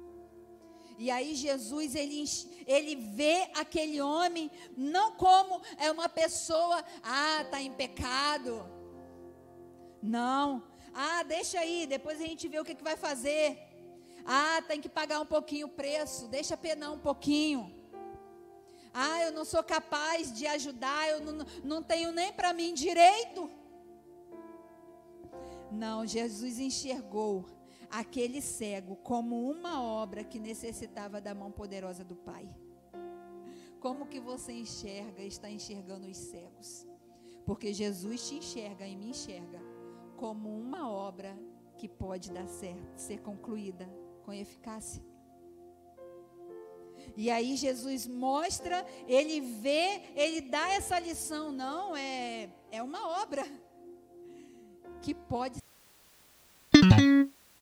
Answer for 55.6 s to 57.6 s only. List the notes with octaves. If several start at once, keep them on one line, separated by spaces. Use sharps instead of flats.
D4
F#3
G#2
C#4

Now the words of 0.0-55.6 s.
E aí Jesus ele, ele vê aquele homem não como é uma pessoa, ah, tá em pecado. Não. Ah, deixa aí, depois a gente vê o que, que vai fazer. Ah, tem que pagar um pouquinho o preço, deixa penar um pouquinho. Ah, eu não sou capaz de ajudar, eu não, não tenho nem para mim direito. Não, Jesus enxergou aquele cego como uma obra que necessitava da mão poderosa do Pai. Como que você enxerga, está enxergando os cegos? Porque Jesus te enxerga e me enxerga como uma obra que pode dar certo, ser concluída com eficácia. E aí Jesus mostra, ele vê, ele dá essa lição, não, é, é uma obra que pode